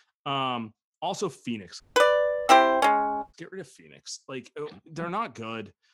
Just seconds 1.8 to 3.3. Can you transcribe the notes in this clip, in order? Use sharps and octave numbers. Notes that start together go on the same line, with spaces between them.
B4 D5
C4 E4 G4 C5
G#3 C#4